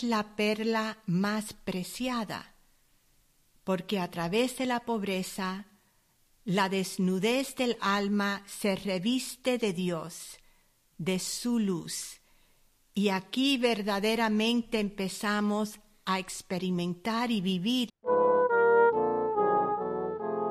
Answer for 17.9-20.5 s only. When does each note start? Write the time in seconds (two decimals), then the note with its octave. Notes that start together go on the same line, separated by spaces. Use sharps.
18.06 G#2 F3 A3 B4
18.49 A#2 G3 A#3 A#4
18.91 F2 D3 F3 A#3 A4
19.34 C2 C3 D#3 F#3 G#4
19.76 E2 B2 F#3 A4
20.20 C3 F3 A3 G#4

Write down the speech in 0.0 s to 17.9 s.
la perla más preciada? Porque a través de la pobreza, la desnudez del alma se reviste de Dios de su luz Y aquí verdaderamente empezamos a experimentar y vivir